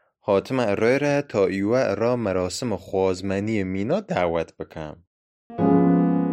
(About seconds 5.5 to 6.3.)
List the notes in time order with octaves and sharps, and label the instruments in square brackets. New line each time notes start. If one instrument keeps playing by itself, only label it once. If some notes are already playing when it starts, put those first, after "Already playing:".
Already playing: [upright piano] A#3
[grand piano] F3 G#3 C#4 [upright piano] B3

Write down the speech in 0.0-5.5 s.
حاتم ارای را تا ایوه را مراسم خوازمنی مینا دعوت بکم.